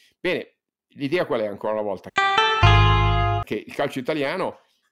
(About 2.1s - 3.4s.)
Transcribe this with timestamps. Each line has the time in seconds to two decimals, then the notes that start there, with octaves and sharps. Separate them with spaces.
2.18 G4
2.38 A4
2.63 G#1 F4 G#4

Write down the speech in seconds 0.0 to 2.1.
Bene, l'idea qual è ancora una volta?